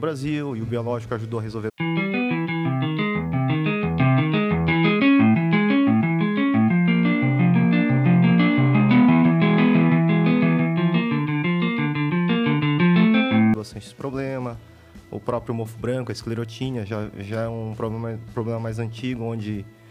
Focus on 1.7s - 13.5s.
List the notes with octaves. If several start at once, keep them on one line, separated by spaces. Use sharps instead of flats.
E3
G3
B3
E3
E3
C3
D#3
G#3
E2
C3
D#3
G#3
E2
C3
D#3
G#3
E2
E3
G#3
C#4
A2
E3
G#3
C#4
A2
E3
G#3
C#4
A2
F3
A#3
D4
C3
F3
A#3
D4
C3
F3
A#3
D4
C3
G#3
B3
E3
E3
G#3
B3
E3
E3
G#3
B3
E3
E3
F3
A#3
D3
D3
F3
A#3
D3
D3
F3
A#3
D3
D3
F3
A3
C4
A2